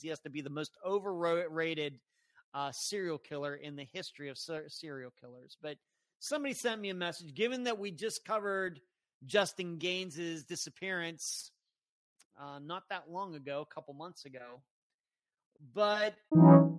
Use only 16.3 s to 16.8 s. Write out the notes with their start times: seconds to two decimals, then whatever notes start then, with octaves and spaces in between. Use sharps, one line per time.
16.31 D#4
16.35 E3
16.38 F#3
16.41 C#4